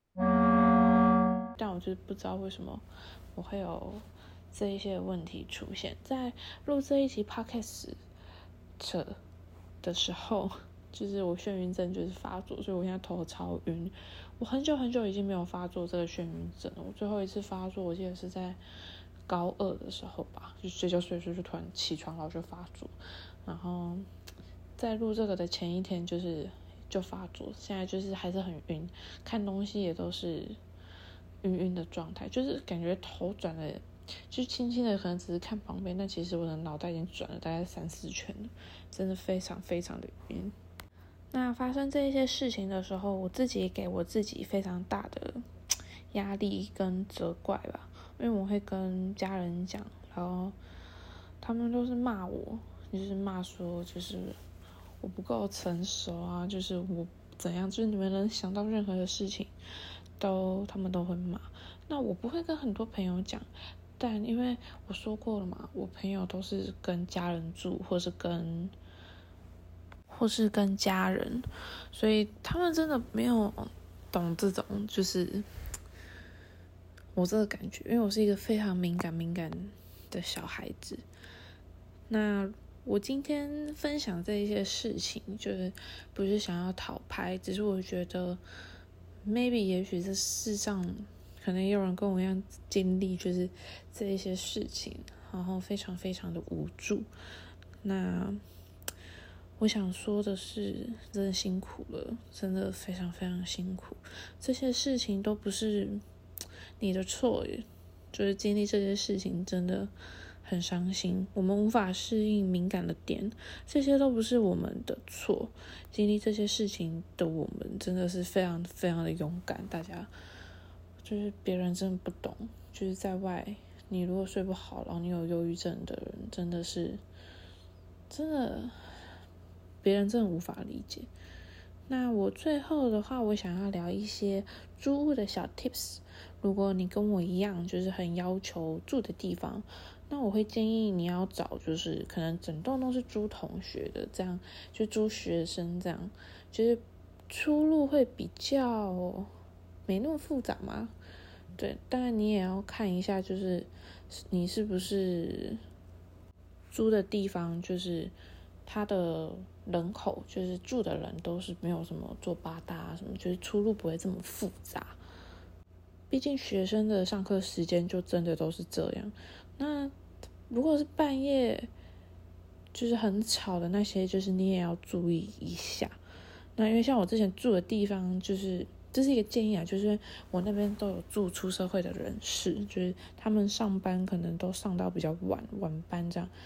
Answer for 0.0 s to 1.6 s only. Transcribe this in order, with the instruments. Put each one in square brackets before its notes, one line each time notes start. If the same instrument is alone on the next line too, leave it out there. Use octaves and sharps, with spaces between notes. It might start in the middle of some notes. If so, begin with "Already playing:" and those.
[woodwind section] E2 F#3 A#3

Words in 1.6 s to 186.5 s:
但我就是不知道为什么我会有这一些问题出现在 录这一集 podcast 的时候。就是我眩晕症就是发作，所以我现在头超晕。我很久很久已经没有发作这个眩晕症了。我最后一次发作，我记得是在高二的时候吧，就睡觉睡睡就突然起床然后就发作。然后在录这个的前一天就是就发作，现在就是还是很晕，看东西也都是晕晕的状态，就是感觉头转了，就轻轻的可能只是看旁边，但其实我的脑袋已经转了大概三四圈了，真的非常非常的晕。那发生这一些事情的时候，我自己给我自己非常大的压力跟责怪吧，因为我会跟家人讲，然后他们都是骂我，就是骂说就是我不够成熟啊，就是我怎样，就是你们能想到任何的事情，都他们都会骂。那我不会跟很多朋友讲，但因为我说过了嘛，我朋友都是跟家人住，或是跟。或是跟家人，所以他们真的没有懂这种，就是我这个感觉，因为我是一个非常敏感敏感的小孩子。那我今天分享这一些事情，就是不是想要讨拍，只是我觉得，maybe 也许这世上 可能有人跟我一样经历，就是这一些事情，然后非常非常的无助。那。我想说的是，真的辛苦了，真的非常非常辛苦。这些事情都不是你的错，就是经历这些事情真的很伤心。我们无法适应敏感的点，这些都不是我们的错。经历这些事情的我们真的是非常非常的勇敢。大家就是别人真的不懂，就是在外，你如果睡不好，然后你有忧郁症的人，真的是真的。别人真的无法理解。那我最后的话，我想要聊一些 租屋的小 tips。如果你跟我一样，就是很要求住的地方，那我会建议你要找，就是可能整栋都是租同学的，这样就租学生这样，就是出入会比较没那么复杂嘛。对，当然你也要看一下，就是你是不是租的地方，就是它的。人口就是住的人都是没有什么做八大啊什么，就是出路不会这么复杂。毕竟学生的上课时间就真的都是这样。那如果是半夜，就是很吵的那些，就是你也要注意一下。那因为像我之前住的地方，就是。这是一个建议啊，就是我那边都有住出社会的人士，就是他们上班可能都上到比较晚晚班这样，